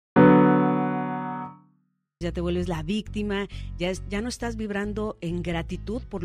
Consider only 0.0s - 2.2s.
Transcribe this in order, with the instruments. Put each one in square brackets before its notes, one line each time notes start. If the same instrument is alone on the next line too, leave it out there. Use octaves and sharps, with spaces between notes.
[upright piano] D3 F#3 B3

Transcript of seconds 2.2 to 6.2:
ya te vuelves la víctima, ya, es- ya no estás vibrando en gratitud por